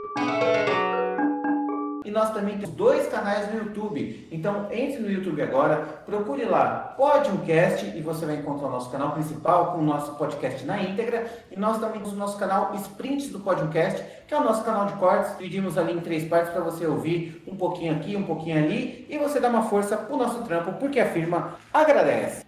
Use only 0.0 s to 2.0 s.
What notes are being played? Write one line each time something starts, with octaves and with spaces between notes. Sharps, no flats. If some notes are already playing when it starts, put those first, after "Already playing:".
Already playing: G#4
B3 D4
A3
A3 B4
G#3
F#3 G#4
B4
D4
D4
G#4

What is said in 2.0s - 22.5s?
E nós também temos dois canais no YouTube. Então entre no YouTube agora, procure lá Podcast e você vai encontrar o nosso canal principal com o nosso podcast na íntegra. E nós também temos o nosso canal Sprints do Podcast, que é o nosso canal de cortes. Dividimos ali em três partes para você ouvir um pouquinho aqui, um pouquinho ali e você dá uma força pro nosso trampo, porque a firma agradece.